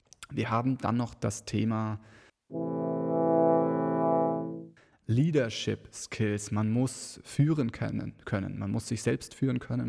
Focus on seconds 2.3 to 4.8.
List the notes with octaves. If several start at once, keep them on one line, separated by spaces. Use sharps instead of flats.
A2 C3 E3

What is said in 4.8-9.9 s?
Leadership Skills. Man muss führen können, können. Man muss sich selbst führen können.